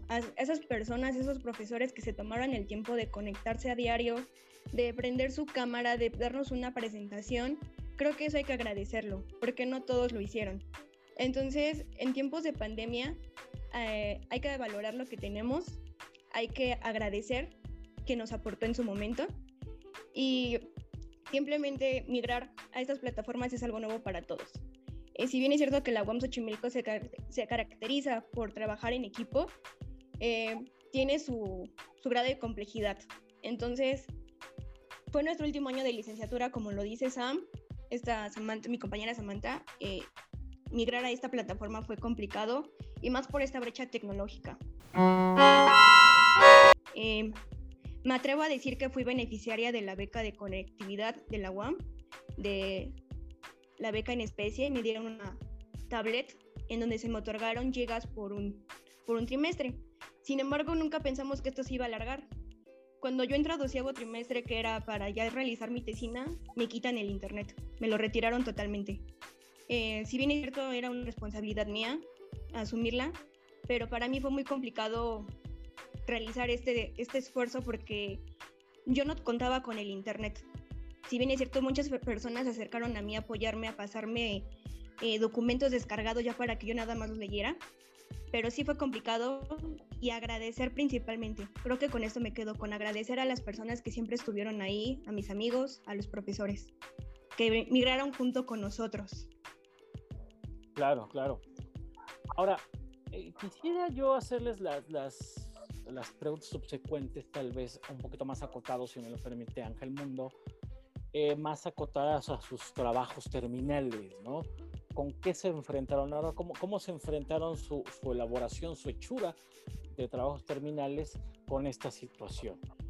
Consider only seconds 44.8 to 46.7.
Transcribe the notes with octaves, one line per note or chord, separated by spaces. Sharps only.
F#3
C#4 G#4 C6
B5 C6 E6 F6
G4 B4 C#5 D#5 A#5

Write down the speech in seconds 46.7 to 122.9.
me atrevo a decir que fui beneficiaria de la beca de conectividad de la UAM, de la beca en especie, y me dieron una tablet en donde se me otorgaron gigas por un, por un trimestre. Sin embargo, nunca pensamos que esto se iba a alargar. Cuando yo entré a doceavo trimestre, que era para ya realizar mi tesina, me quitan el internet. Me lo retiraron totalmente. Eh, si bien es cierto, era una responsabilidad mía asumirla, pero para mí fue muy complicado realizar este, este esfuerzo porque yo no contaba con el internet. Si bien es cierto, muchas personas se acercaron a mí a apoyarme, a pasarme eh, documentos descargados ya para que yo nada más los leyera, pero sí fue complicado y agradecer principalmente. Creo que con esto me quedo, con agradecer a las personas que siempre estuvieron ahí, a mis amigos, a los profesores, que migraron junto con nosotros. Claro, claro. Ahora, eh, quisiera yo hacerles las, las, las preguntas subsecuentes, tal vez un poquito más acotados, si me lo permite Ángel Mundo, eh, más acotadas a sus trabajos terminales, ¿no? Con qué se enfrentaron ahora, cómo, cómo se enfrentaron su, su, elaboración, su hechura de trabajos terminales con esta situación.